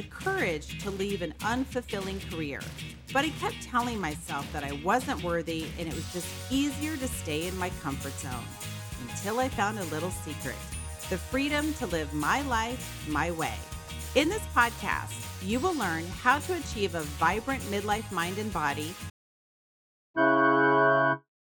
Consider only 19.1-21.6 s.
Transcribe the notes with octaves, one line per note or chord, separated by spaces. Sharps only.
C#3 E4 C#6 F#6 G6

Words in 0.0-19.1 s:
courage to leave an unfulfilling career. But I kept telling myself that I wasn't worthy and it was just easier to stay in my comfort zone until I found a little secret the freedom to live my life my way. In this podcast, you will learn how to achieve a vibrant midlife mind and body,